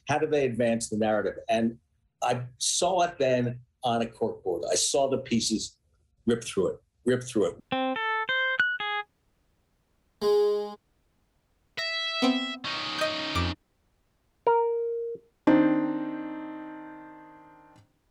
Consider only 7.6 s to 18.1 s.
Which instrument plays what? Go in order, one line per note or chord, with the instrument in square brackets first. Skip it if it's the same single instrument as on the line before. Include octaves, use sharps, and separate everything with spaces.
[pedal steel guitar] C4
A4
C5
F#6
G#4
[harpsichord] G#3
[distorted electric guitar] E5 [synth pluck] A#6
[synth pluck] B3 C4
[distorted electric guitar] C#4 D#4
[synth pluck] D#5 G6
F2 D6 D7
[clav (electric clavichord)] A#4
[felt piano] D#3 C4 D4 D#4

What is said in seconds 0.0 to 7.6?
How do they advance the narrative? And I saw it then on a corkboard. I saw the pieces rip through it, rip through it.